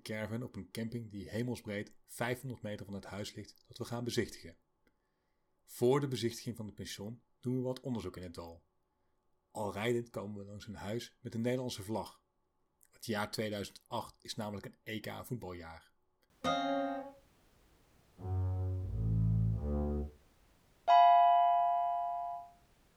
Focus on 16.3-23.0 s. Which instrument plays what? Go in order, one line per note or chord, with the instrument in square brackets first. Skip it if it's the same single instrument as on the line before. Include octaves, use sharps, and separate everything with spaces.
[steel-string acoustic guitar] C4 [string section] C#4 [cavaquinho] D#5 F5
[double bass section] F#2
A1
D2
[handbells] F5 G#5 B5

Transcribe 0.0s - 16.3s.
caravan op een camping die hemelsbreed 500 meter van het huis ligt dat we gaan bezichtigen. Voor de bezichtiging van het pension doen we wat onderzoek in het dal. Al rijdend komen we langs een huis met een Nederlandse vlag. Het jaar 2008 is namelijk een EK voetbaljaar.